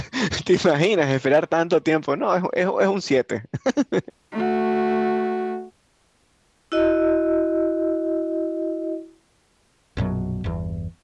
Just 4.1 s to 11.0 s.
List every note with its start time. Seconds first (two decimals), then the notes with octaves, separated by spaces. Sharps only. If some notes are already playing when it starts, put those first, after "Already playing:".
4.32 A3 F#4
6.72 E4 F#4 D#5
9.97 A#1 F#2 B2 F#3
10.44 G1 E2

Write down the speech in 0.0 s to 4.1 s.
¿Te imaginas esperar tanto tiempo? No, es, un 7.